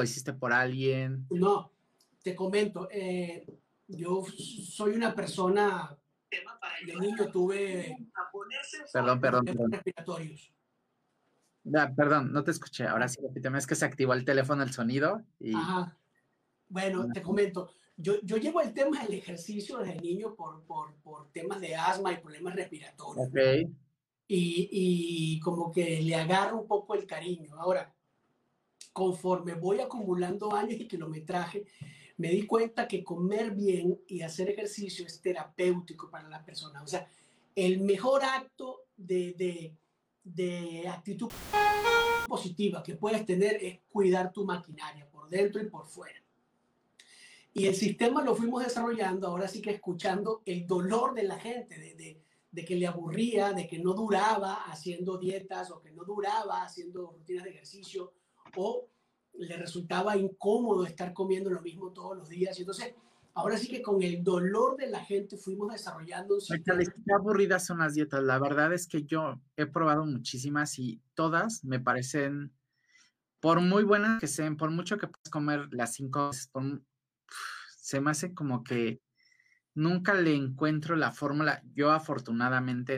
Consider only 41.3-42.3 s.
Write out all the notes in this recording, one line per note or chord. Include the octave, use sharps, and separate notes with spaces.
G#4
A#4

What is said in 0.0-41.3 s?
hiciste por alguien? No, te comento, eh, yo soy una persona, de niño tuve... Perdón, perdón. Respiratorios. perdón, no te escuché. Ahora sí, repíteme, es que se activó el teléfono el sonido. Y... Ajá. Bueno, te comento, yo, yo llevo el tema del ejercicio desde niño por, por, por temas de asma y problemas respiratorios. Okay. Y, y, como que le agarro un poco el cariño. Ahora, conforme voy acumulando años y kilometraje, me di cuenta que comer bien y hacer ejercicio es terapéutico para la persona. O sea, el mejor acto de, de, de actitud